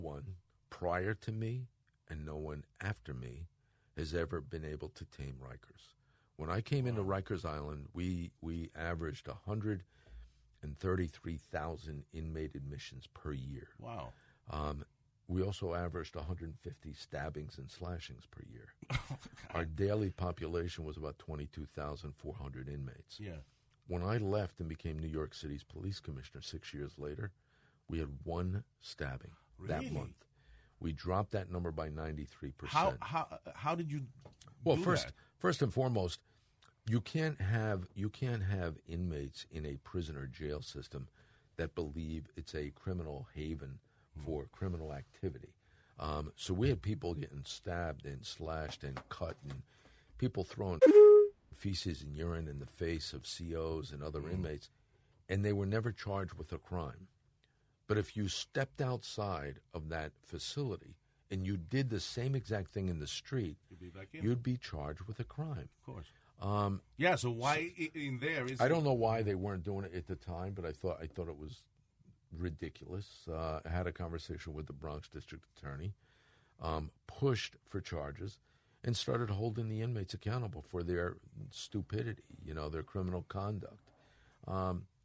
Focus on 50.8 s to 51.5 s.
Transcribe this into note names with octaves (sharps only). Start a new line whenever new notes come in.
C5
D#4
G#4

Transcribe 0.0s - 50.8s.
one prior to me and no one after me has ever been able to tame Rikers. When I came into Rikers Island, we we averaged hundred and thirty three thousand inmate admissions per year. Wow. Um, we also averaged 150 stabbings and slashings per year. Our daily population was about 22,400 inmates. Yeah. When I left and became New York City's police commissioner six years later, we had one stabbing that Really? month. We dropped that number by 93%. How how how did you? Well, do first, that? first and foremost, you can't have you can't have inmates in a prison or jail system that believe it's a criminal haven. For criminal activity. Um, so we had people getting stabbed and slashed and cut, and people throwing